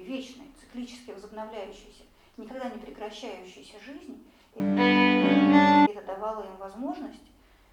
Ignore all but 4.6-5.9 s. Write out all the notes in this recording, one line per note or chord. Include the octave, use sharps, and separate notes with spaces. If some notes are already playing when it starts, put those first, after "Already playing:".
Already playing: G2 D3 G3
B3
G2 D3 G3 C#4
D4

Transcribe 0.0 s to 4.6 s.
вечной, циклически возобновляющейся, никогда не прекращающейся жизни, и